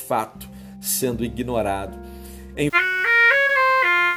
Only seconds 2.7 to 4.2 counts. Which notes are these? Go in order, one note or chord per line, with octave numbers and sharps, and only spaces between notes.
F4
F#4
A#4
C#5
C#5
C5
F4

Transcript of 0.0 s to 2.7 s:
fato sendo ignorado. Em